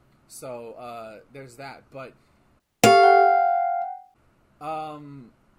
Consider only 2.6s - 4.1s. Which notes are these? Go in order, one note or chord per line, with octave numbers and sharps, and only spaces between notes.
G4 A4 F5
F#5 G5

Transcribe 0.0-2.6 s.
so uh, there's that. But